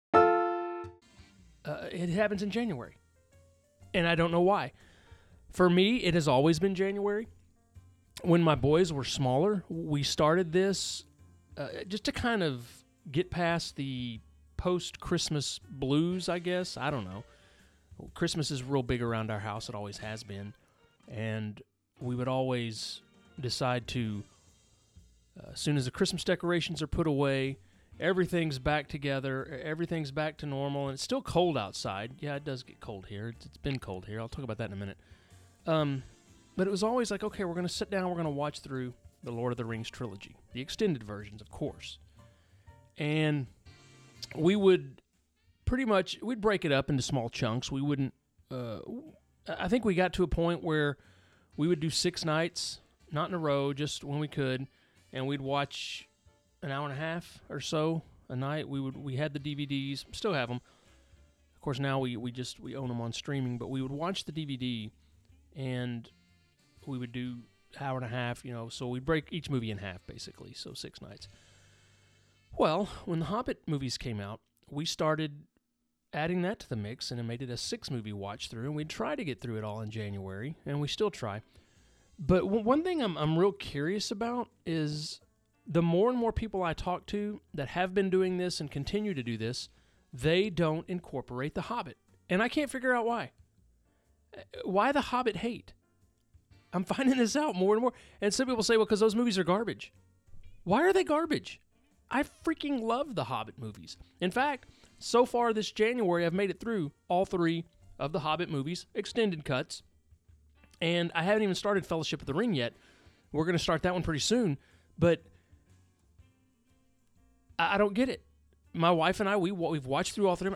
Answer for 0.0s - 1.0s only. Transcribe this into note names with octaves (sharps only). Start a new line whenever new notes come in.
F4 A4 E6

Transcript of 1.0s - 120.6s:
uh, it happens in January, and I don't know why. For me, it has always been January. When my boys were smaller, we started this uh, just to kind of get past the post Christmas blues, I guess. I don't know. Christmas is real big around our house, it always has been. And we would always decide to, uh, as soon as the Christmas decorations are put away, everything's back together, everything's back to normal, and it's still cold outside. Yeah, it does get cold here. It's, it's been cold here. I'll talk about that in a minute. Um, but it was always like, okay, we're going to sit down, we're going to watch through the Lord of the Rings trilogy, the extended versions, of course. And we would pretty much we'd break it up into small chunks. We wouldn't. Uh, I think we got to a point where we would do six nights, not in a row, just when we could, and we'd watch an hour and a half or so a night. We would we had the DVDs, still have them. Of course, now we we just we own them on streaming, but we would watch the DVD, and we would do hour and a half. You know, so we'd break each movie in half basically, so six nights. Well, when the Hobbit movies came out, we started adding that to the mix and it made it a six movie watch through. And we'd try to get through it all in January, and we still try. But one thing I'm, I'm real curious about is the more and more people I talk to that have been doing this and continue to do this, they don't incorporate The Hobbit. And I can't figure out why. Uh, Why the Hobbit hate? I'm finding this out more and more. And some people say, well, because those movies are garbage. Why are they garbage? I freaking love the Hobbit movies. In fact, so far this January, I've made it through all three of the Hobbit movies, extended cuts. And I haven't even started Fellowship of the Ring yet. We're going to start that one pretty soon. But I don't get it. My wife and I, we, we've watched through all three.